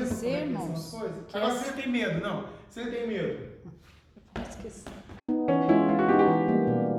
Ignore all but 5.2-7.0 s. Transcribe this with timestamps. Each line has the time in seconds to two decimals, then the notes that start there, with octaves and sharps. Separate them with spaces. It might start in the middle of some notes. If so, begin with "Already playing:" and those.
5.29 B3 D#4
5.48 E3 C#4
5.68 G#3 C#4 E4 F4
5.89 G#3 F4
5.99 F#4
6.09 B3 D#4 G4
6.19 G4
6.28 E3
6.48 G3 A#3
6.67 B2